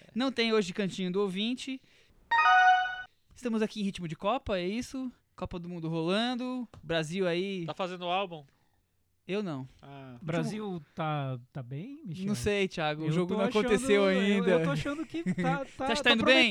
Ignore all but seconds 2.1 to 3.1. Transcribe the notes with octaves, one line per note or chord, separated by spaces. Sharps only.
A#5
D#6
F#5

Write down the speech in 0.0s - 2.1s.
Não tem hoje cantinho do ouvinte.